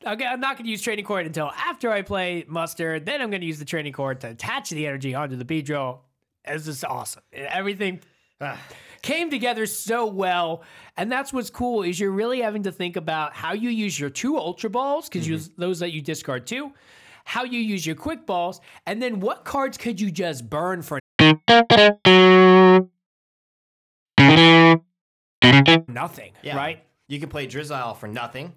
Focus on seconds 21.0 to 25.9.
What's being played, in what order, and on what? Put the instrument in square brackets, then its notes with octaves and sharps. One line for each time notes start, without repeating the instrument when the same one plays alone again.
[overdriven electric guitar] D#3
A#3
A#3
G#3
F#3
C#3
D#3
E3
B2
C#3
E3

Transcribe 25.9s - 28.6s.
nothing yeah. right You can play Drizzile for nothing.